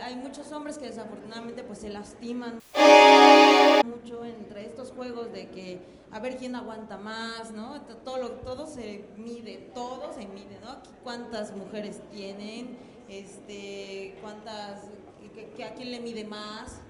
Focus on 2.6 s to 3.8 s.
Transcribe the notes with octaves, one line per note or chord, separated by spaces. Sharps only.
C#4 D#4 F#4 G#4 D5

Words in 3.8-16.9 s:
mucho entre estos juegos de que a ver quién aguanta más, ¿no? Todo, todo se mide, todo se mide, ¿no? ¿Cuántas mujeres tienen? Este, cuántas, que, a quién le mide más,